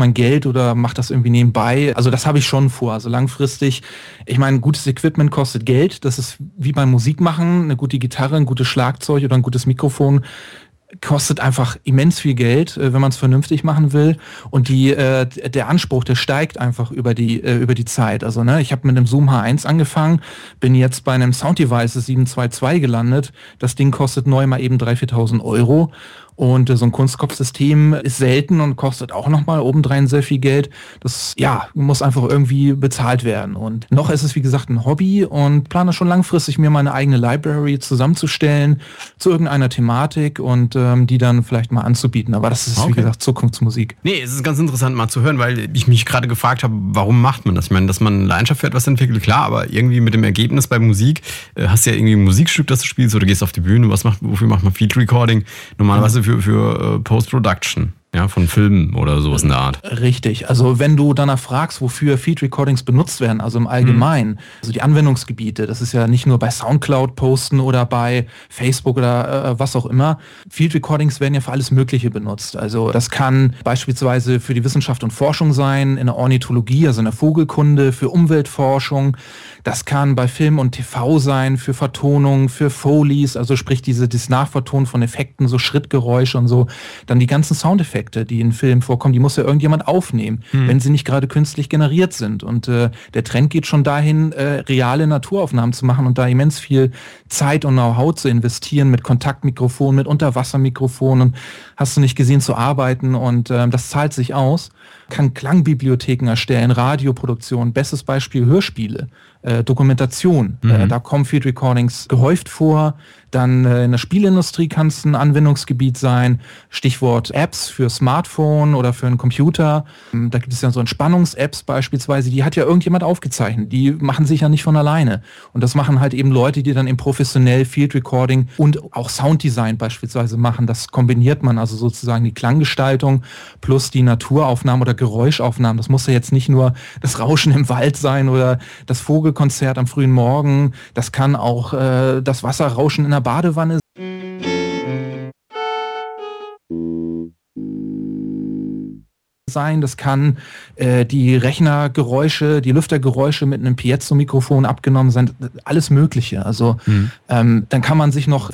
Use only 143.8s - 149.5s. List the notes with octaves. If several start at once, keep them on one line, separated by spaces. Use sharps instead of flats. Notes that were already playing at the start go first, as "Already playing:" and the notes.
F#3
F2 C#4 A4
C3
A4 F#5
G#4
E2
G#1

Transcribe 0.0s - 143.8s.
mein Geld oder mache das irgendwie nebenbei. Also das habe ich schon vor. Also langfristig, ich meine, gutes Equipment kostet Geld. Das ist wie beim Musikmachen. Eine gute Gitarre, ein gutes Schlagzeug oder ein gutes Mikrofon kostet einfach immens viel Geld, äh, wenn man es vernünftig machen will. Und die, äh, der Anspruch, der steigt einfach über die, äh, über die Zeit. Also ne, ich habe mit einem Zoom H1 angefangen, bin jetzt bei einem Sound Devices 722 gelandet. Das Ding kostet neu mal eben 3.000, 4.000 Euro. Und äh, so ein Kunstkopfsystem ist selten und kostet auch nochmal obendrein sehr viel Geld. Das ja, muss einfach irgendwie bezahlt werden. Und noch ist es, wie gesagt, ein Hobby und plane schon langfristig, mir meine eigene Library zusammenzustellen zu irgendeiner Thematik und ähm, die dann vielleicht mal anzubieten. Aber das ist, okay. wie gesagt, Zukunftsmusik. Nee, es ist ganz interessant mal zu hören, weil ich mich gerade gefragt habe, warum macht man das? Ich meine, dass man Leidenschaft für etwas entwickelt, klar, aber irgendwie mit dem Ergebnis bei Musik, äh, hast du ja irgendwie ein Musikstück, das du spielst oder gehst auf die Bühne, was macht, wofür macht man Feed Recording? Normalerweise für, für äh, Post-Production ja, von Filmen oder sowas in der Art. Richtig. Also wenn du danach fragst, wofür Feed Recordings benutzt werden, also im Allgemeinen, mhm. also die Anwendungsgebiete, das ist ja nicht nur bei Soundcloud posten oder bei Facebook oder äh, was auch immer. Field Recordings werden ja für alles Mögliche benutzt. Also das kann beispielsweise für die Wissenschaft und Forschung sein, in der Ornithologie, also in der Vogelkunde, für Umweltforschung. Das kann bei Film und TV sein, für Vertonung, für Folies, also sprich diese, dieses Nachvertonen von Effekten, so Schrittgeräusche und so. Dann die ganzen Soundeffekte Soundeffekte, die in Filmen vorkommen, die muss ja irgendjemand aufnehmen, hm. wenn sie nicht gerade künstlich generiert sind. Und äh, der Trend geht schon dahin, äh, reale Naturaufnahmen zu machen und da immens viel Zeit und Know-how zu investieren mit Kontaktmikrofonen, mit Unterwassermikrofonen, hast du nicht gesehen, zu arbeiten und äh, das zahlt sich aus. Kann Klangbibliotheken erstellen, Radioproduktion, bestes Beispiel Hörspiele, äh, Dokumentation. Mhm. Äh, da kommen Field Recordings gehäuft vor. Dann äh, in der Spielindustrie kann es ein Anwendungsgebiet sein. Stichwort Apps für Smartphone oder für einen Computer. Ähm, da gibt es ja so Entspannungs-Apps beispielsweise, die hat ja irgendjemand aufgezeichnet. Die machen sich ja nicht von alleine. Und das machen halt eben Leute, die dann im professionell Field Recording und auch Sounddesign beispielsweise machen. Das kombiniert man also sozusagen die Klanggestaltung plus die Naturaufnahmen oder Geräuschaufnahmen. Das muss ja jetzt nicht nur das Rauschen im Wald sein oder das Vogelkonzert am frühen Morgen. Das kann auch äh, das Wasserrauschen in der Badewanne